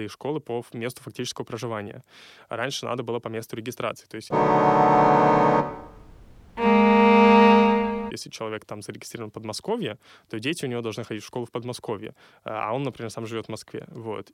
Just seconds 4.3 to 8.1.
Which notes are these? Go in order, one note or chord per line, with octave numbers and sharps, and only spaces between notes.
B2 D3 D#3 F#3 A3 B3
G#3 A#3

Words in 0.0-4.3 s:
и школы по месту фактического проживания. Раньше надо было по месту регистрации. То есть